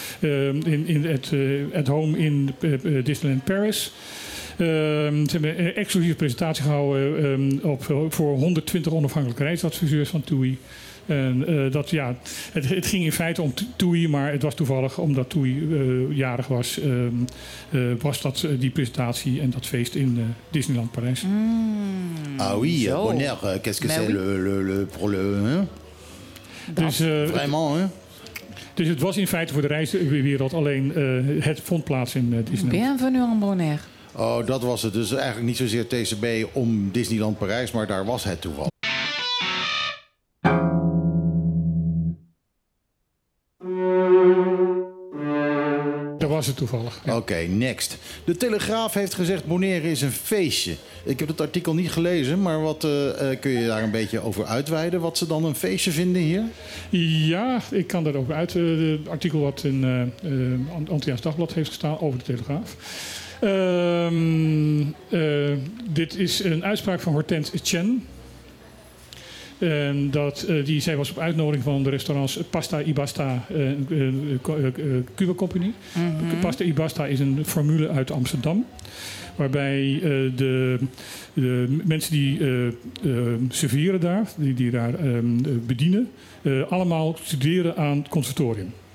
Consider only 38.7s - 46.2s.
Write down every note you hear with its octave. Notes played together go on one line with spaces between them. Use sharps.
C3 A3
D4 D5
B4
F#3 C4
D5 D#5
E2 C#3 F3 G5
F#3
D3